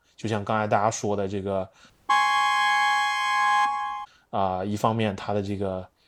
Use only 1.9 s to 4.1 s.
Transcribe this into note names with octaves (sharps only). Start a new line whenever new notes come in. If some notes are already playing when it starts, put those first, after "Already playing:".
G#5 C6 C#6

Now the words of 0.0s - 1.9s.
就像刚才大家说的这个，